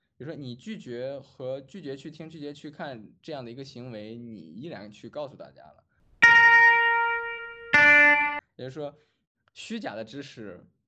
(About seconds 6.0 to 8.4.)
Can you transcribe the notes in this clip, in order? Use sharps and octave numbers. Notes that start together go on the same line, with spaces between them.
A#4
D4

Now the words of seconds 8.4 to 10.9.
也就是说，虚假的知识，